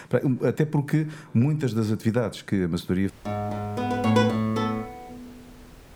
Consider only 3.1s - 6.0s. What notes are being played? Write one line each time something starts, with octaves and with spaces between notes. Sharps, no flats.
G#2
G#2
B3
B4
A2 C#5
B4
A2
B3 A4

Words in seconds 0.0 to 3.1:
para. até porque muitas das atividades que a maçonaria